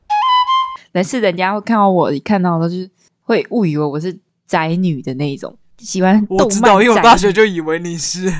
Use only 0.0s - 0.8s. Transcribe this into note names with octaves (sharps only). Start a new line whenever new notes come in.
G#5
C6
B5
C6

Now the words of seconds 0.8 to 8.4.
但是人家会看到我，一看到都是会误以为我是宅女的那种。喜欢动漫。我知道，因为我大学就以为你是。